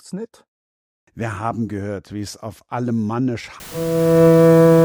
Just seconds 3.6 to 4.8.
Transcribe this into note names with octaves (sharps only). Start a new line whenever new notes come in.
E3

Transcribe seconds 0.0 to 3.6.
das nicht. Wir haben gehört, wie es auf Alemannisch